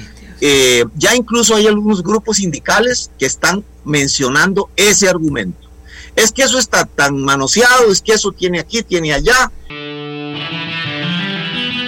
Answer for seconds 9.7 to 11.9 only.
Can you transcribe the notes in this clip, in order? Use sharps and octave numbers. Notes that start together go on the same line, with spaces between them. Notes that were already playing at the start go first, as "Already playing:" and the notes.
Already playing: D3
E3
E3
E3
D3
F3
G3
E3
B3
B3